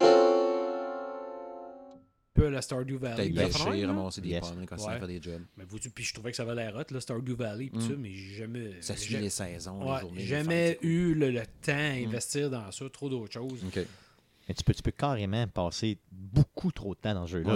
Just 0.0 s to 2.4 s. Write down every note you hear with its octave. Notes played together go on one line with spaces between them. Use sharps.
C4 C#4 F4 F#4 A4